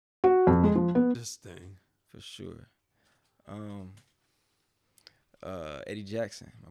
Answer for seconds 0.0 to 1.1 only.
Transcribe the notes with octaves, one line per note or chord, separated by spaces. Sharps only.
F#4
F2
G#3
F3
B3